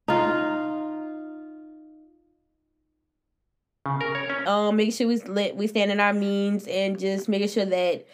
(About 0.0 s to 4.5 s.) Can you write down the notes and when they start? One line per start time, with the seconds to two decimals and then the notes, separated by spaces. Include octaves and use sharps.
0.08 D#4 F4
3.86 C#3
4.01 A#4
4.15 C#5
4.30 C#4